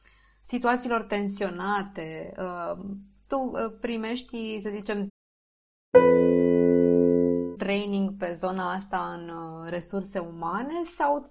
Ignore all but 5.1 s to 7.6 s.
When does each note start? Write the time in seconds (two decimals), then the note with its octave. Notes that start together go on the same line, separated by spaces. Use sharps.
5.95 F2 B4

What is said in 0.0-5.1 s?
situațiilor tensionate. Uh, tu uh, primești, să zicem,